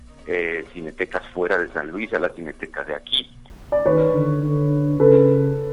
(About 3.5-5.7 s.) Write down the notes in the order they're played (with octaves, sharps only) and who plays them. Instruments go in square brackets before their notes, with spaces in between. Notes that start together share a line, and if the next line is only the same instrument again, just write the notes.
[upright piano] D5
[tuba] D#3 [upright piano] B4 C#5
[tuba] D3
D3
[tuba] C#3 [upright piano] A4 B4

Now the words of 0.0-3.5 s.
eh, cinetecas fuera de San Luis, a la cineteca de aquí,